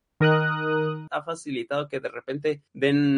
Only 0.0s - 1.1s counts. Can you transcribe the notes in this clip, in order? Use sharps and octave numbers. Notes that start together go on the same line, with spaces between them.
D#3 A#4 D#6 F#6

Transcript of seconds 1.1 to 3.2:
ha facilitado que de repente den,